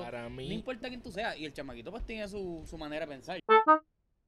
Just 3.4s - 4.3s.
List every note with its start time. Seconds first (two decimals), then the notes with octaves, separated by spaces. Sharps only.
3.50 A4
3.68 D#4